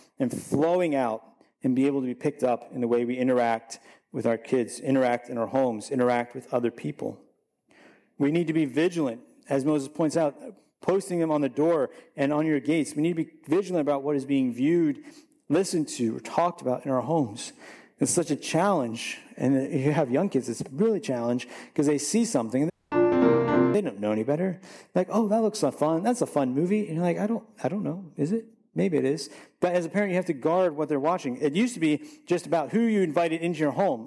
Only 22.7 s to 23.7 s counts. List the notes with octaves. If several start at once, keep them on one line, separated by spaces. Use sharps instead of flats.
A#2 F3 D4
C4
C3 E3 A#3
D4
C3 F3 C4